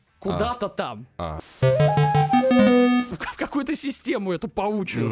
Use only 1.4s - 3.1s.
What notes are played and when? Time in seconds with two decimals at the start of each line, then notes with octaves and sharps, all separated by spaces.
1.62 C3 C5
1.76 D3 D#5
1.88 G#5
1.98 D3
2.02 G#5
2.15 D3 G5
2.29 B3 G5
2.42 C5
2.51 B3
2.55 G#3 C5
2.67 B3 B4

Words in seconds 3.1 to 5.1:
в какую-то систему эту паучью Мгм.